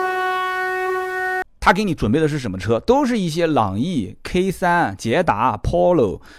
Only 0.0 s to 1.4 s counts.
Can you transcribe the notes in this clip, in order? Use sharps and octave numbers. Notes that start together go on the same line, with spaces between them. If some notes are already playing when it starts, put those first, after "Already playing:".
Already playing: F#4
F#4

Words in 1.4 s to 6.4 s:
他给你准备的是什么车？都是一些朗逸、K 三、捷达、Polo，